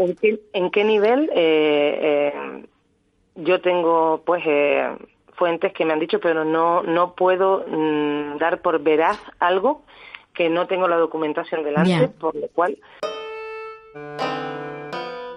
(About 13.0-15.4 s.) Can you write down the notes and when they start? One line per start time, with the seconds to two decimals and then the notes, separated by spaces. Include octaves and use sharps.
13.03 A4 D#5
13.95 D3
14.19 E3 C4 D#4
14.93 F3 B3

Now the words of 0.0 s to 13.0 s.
¿En qué, en qué nivel? Eh, eh, yo tengo pues eh, fuentes que me han dicho, pero no no puedo mm, dar por veraz algo que no tengo la documentación delante, por lo cual